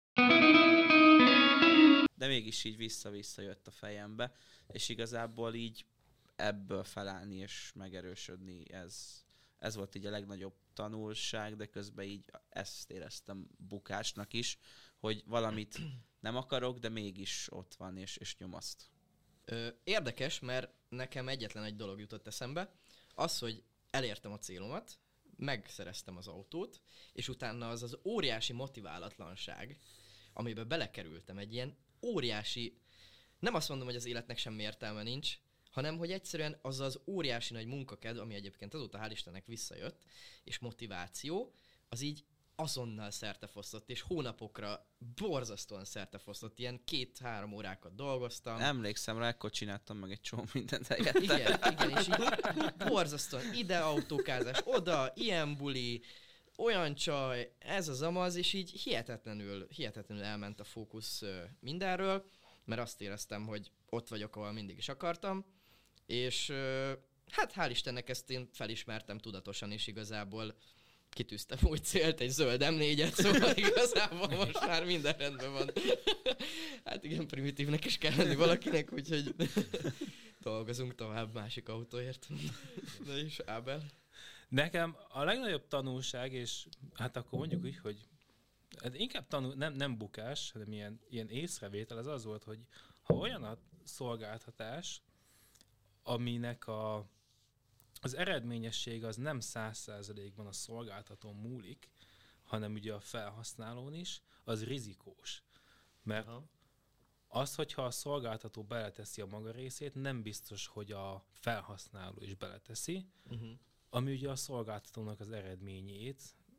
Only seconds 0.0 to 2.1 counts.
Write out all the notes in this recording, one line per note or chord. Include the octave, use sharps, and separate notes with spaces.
B3
E4
D#4
E4
D#4
B3
C#4
E4
D#4
C#4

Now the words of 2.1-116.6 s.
De mégis így vissza-vissza jött a fejembe, és igazából így ebből felállni és megerősödni, ez, ez volt így a legnagyobb tanulság, de közben így ezt éreztem bukásnak is, hogy valamit nem akarok, de mégis ott van és, és nyomaszt. Ö, érdekes, mert nekem egyetlen egy dolog jutott eszembe, az, hogy elértem a célomat, megszereztem az autót, és utána az az óriási motiválatlanság, amiben belekerültem, egy ilyen óriási, nem azt mondom, hogy az életnek semmi értelme nincs, hanem hogy egyszerűen az az óriási nagy munkakedv, ami egyébként azóta hál' Istennek visszajött, és motiváció, az így azonnal szertefosztott, és hónapokra borzasztóan szertefosztott, ilyen két-három órákat dolgoztam. Emlékszem rá, akkor csináltam meg egy csomó mindent helyette. Igen, igen, és így borzasztóan ide autókázás, oda, ilyen buli, olyan csaj, ez az amaz, és így hihetetlenül, hihetetlenül elment a fókusz mindenről, mert azt éreztem, hogy ott vagyok, ahol mindig is akartam, és hát hál' Istennek ezt én felismertem tudatosan, és igazából kitűztem új célt, egy zöld M4-et, szóval igazából most már minden rendben van. Hát igen, primitívnek is kell lenni valakinek, úgyhogy dolgozunk tovább másik autóért. De is Ábel. Nekem a legnagyobb tanulság, és hát akkor mondjuk úgy, hogy hát inkább tanul, nem, nem bukás, hanem ilyen, ilyen észrevétel, az az volt, hogy ha olyan a szolgáltatás, aminek a, az eredményesség az nem száz százalékban a szolgáltatón múlik, hanem ugye a felhasználón is, az rizikós. Mert Aha. az, hogyha a szolgáltató beleteszi a maga részét, nem biztos, hogy a felhasználó is beleteszi, Uh-huh. ami ugye a szolgáltatónak az eredményét